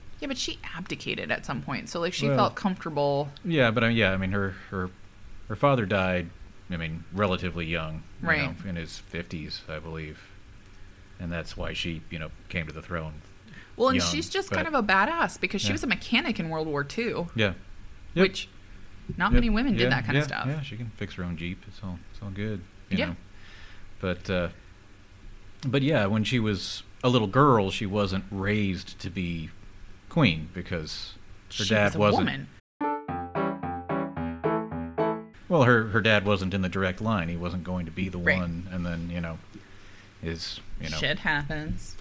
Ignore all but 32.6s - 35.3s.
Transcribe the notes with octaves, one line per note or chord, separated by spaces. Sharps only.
D4 A4
F2
E3 G3 C#4
F2
E3 G3 C#4
E2
E3 A3 E4 A4
E2
E3 A3 E4 A4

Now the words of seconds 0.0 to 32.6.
Yeah, but she abdicated at some point, so like she Well- felt comfortable. yeah, but I mean, yeah, I mean, her her her father died. I mean, relatively young, you Right. know, in his fifties, I believe, and that's why she you know came to the throne. Well, and young, she's just but- kind of a badass because she Yeah. was a mechanic in World War II, Yeah. Yep. which not Yep. many women Yeah, did that kind yeah, of stuff. Yeah, she can fix her own Jeep. It's all it's all good. You Yeah. know. But uh but yeah, when she was a little girl, she wasn't raised to be queen because her She dad was woman.